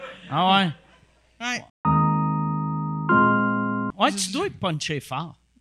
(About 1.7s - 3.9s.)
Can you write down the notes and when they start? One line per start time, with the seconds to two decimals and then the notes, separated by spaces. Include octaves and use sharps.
1.85 D#2 D#3 G#3 C4 A#5 D#6
3.09 A#2 G#3 C4 F4 C6 F6